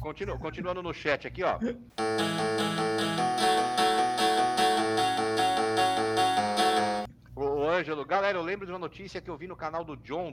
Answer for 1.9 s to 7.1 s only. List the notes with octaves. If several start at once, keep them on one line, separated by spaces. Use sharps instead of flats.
A2
E3 G#3
A2
E3 G#3
A2
E3 G#3
B2
F#3 A3 E4
B2
F#3 A3 E4
B2
F#3 A3 E4
B2
F#3 A3 E4
A2
F#3 C#4
A2
F#3 C#4
A2
F#3 C#4
A2
F#3 C#4
G#2
F#3 A3 E4
G#2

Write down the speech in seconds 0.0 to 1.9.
Continu, continuando no chat aqui, ó.